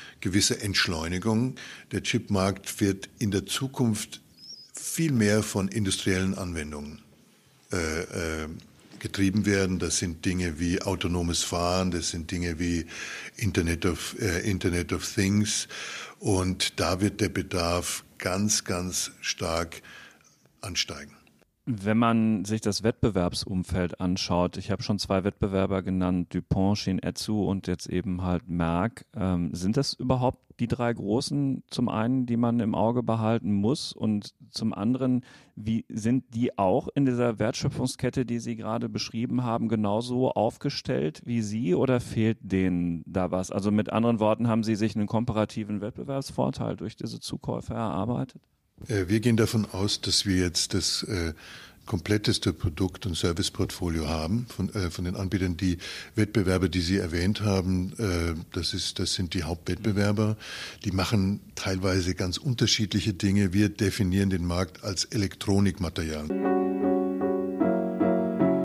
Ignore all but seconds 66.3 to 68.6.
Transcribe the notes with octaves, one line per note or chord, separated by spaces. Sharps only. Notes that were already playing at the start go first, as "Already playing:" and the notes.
Already playing: G3 C#4 F#4
G3 C#4 F#4
G3 C#4 F#4
G3 C#4 F#4
F#3 A#3 E4
F#3 A#3 E4
C#3 F#3 C#4 E4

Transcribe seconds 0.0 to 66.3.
gewisse Entschleunigung. Der Chipmarkt wird in der Zukunft viel mehr von industriellen Anwendungen äh, äh, getrieben werden. Das sind Dinge wie autonomes Fahren, das sind Dinge wie Internet of, äh, Internet of Things. Und da wird der Bedarf ganz, ganz stark ansteigen. Wenn man sich das Wettbewerbsumfeld anschaut, ich habe schon zwei Wettbewerber genannt, Dupont, Shin-Etsu und jetzt eben halt Merck, ähm, sind das überhaupt die drei großen zum einen, die man im Auge behalten muss und zum anderen, wie sind die auch in dieser Wertschöpfungskette, die Sie gerade beschrieben haben, genauso aufgestellt wie Sie oder fehlt denen da was? Also mit anderen Worten, haben Sie sich einen komparativen Wettbewerbsvorteil durch diese Zukäufe erarbeitet? Äh, wir gehen davon aus, dass wir jetzt das äh, kompletteste Produkt- und Serviceportfolio haben von, äh, von den Anbietern. Die Wettbewerber, die Sie erwähnt haben, äh, das, ist, das sind die Hauptwettbewerber. Die machen teilweise ganz unterschiedliche Dinge. Wir definieren den Markt als Elektronikmaterialien.